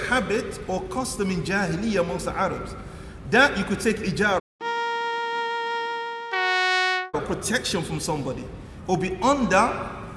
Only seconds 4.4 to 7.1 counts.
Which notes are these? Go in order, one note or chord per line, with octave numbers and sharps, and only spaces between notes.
A#4
F#4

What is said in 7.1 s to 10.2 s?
or protection from somebody or be under